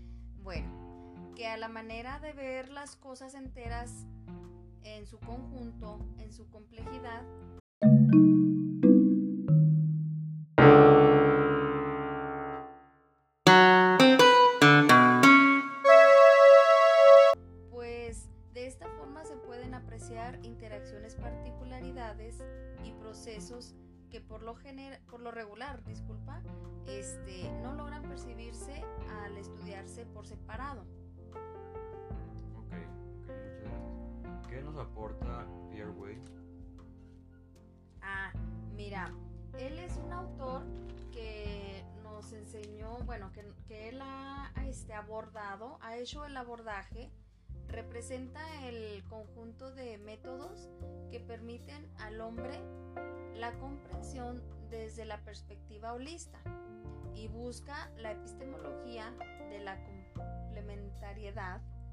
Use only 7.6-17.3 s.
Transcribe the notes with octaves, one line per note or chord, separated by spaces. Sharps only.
C#3 G#3 A3 D#5
F#3 D#4
G3 B3 C4 D#4 E4 B4
D#3
C#2 D3
F#3
C4
B4
D3
B2
C#4
C#5 E5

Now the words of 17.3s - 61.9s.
pues de esta forma se pueden apreciar interacciones, particularidades y procesos que por lo, por lo regular, disculpa, este, no logran percibirse al estudiarse por separado. Ok, ok, muchas gracias. ¿Qué nos aporta Pierre Way? Ah, mira, él es un autor que bueno, que, que él ha este, abordado, ha hecho el abordaje representa el conjunto de métodos que permiten al hombre la comprensión desde la perspectiva holista y busca la epistemología de la complementariedad